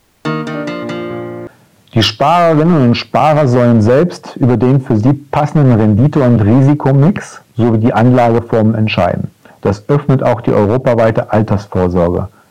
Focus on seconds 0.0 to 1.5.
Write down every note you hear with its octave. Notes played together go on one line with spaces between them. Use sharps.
D#3 A#3
D#3
D4
F3
A#2
F3
A#2